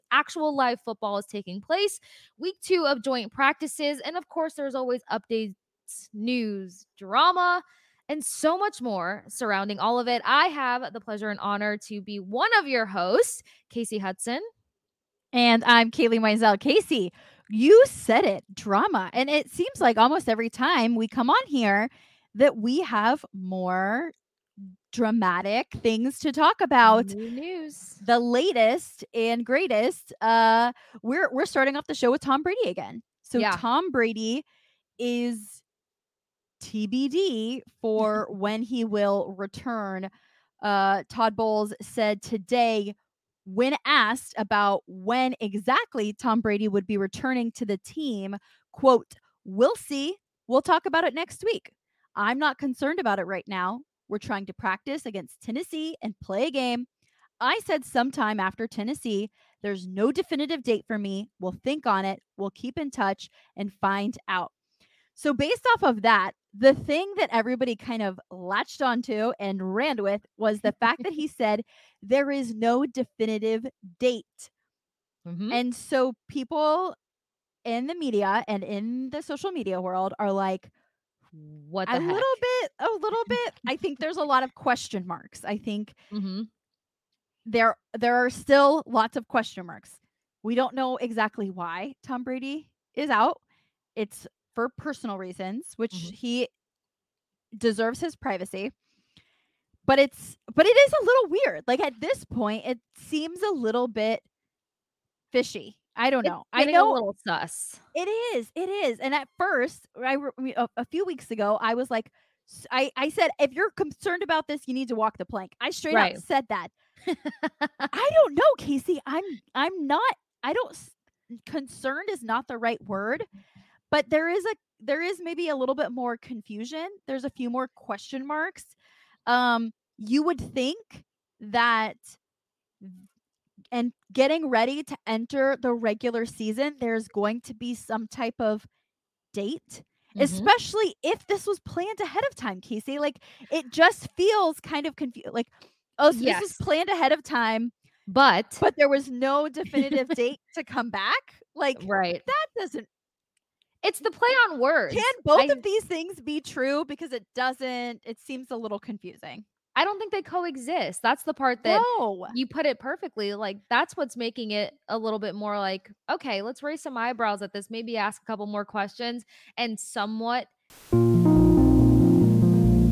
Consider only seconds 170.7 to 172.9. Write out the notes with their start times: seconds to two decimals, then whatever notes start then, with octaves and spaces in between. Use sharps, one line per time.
170.93 A#2 F4
171.14 F3
171.25 D#4
171.36 A#1
171.57 A#1 C4
171.79 A#2
172.00 F3
172.21 A#2 G#3
172.42 F3
172.54 A#3
172.64 A#1